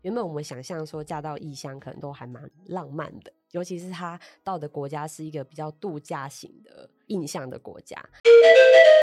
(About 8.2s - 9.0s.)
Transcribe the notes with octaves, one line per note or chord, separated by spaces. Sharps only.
A#4
E5
C5
E5
D#5